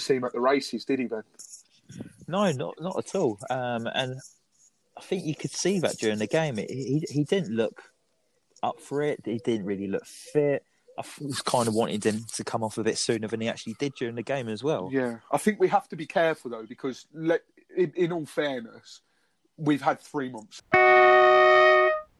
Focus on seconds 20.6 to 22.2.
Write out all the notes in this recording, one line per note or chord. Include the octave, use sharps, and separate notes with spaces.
F#4 D#5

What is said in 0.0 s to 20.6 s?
seem at the races, did he, Ben? No, not not at all. Um, and I think you could see that during the game. He he, he didn't look up for it. He didn't really look fit. I was kind of wanting him to come off a bit sooner than he actually did during the game as well. Yeah, I think we have to be careful though because, let, in, in all fairness, we've had three months